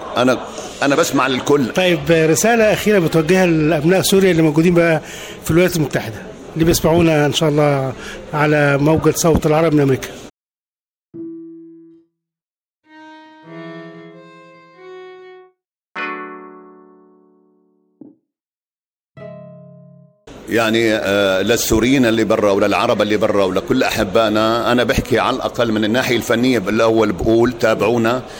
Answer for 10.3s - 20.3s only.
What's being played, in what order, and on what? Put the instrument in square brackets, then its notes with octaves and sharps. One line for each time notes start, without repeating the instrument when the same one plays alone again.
[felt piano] E3
[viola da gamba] D#4
E3 F3 G#4
C5
F#4
[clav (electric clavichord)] F#3 A3 D4 F#4 G#4 B4
[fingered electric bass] C#3 F3 [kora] G#3 E5